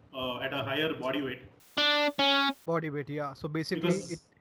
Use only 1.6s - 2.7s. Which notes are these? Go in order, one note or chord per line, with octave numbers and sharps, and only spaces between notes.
D4
C#4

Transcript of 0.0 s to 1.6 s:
uh, at a higher body weight.